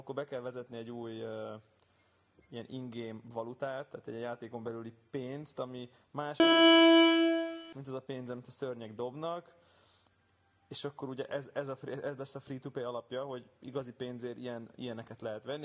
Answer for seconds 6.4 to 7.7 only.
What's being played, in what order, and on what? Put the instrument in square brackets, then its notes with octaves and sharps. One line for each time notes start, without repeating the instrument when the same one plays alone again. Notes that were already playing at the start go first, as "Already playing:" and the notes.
Already playing: [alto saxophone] E4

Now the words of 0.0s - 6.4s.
akkor be kell vezetni egy új uh, ilyen in-game valutát, tehát egy játékon belüli pénzt, ami más,